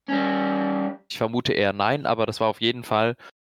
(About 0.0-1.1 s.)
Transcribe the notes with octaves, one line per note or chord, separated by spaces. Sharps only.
G3 C#4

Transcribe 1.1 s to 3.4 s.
Ich vermute eher nein, aber das war auf jeden Fall